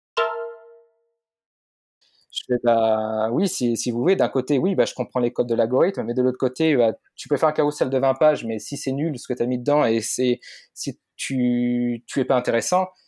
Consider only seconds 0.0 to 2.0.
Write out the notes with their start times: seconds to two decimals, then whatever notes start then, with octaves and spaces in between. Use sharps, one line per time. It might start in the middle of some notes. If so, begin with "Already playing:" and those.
0.17 A#4 E5 A5 C6 F6